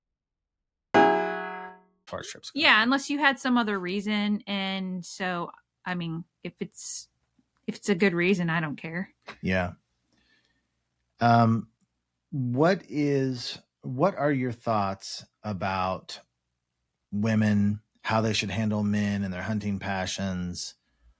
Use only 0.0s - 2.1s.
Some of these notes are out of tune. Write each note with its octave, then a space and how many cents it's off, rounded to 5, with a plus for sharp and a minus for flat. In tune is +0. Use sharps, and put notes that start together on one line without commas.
F#3 -10 E4 +0 G#4 -30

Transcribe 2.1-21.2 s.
far as trips go. yeah unless you had some other reason and so i mean if it's if it's a good reason i don't care yeah um what is what are your thoughts about women how they should handle men and their hunting passions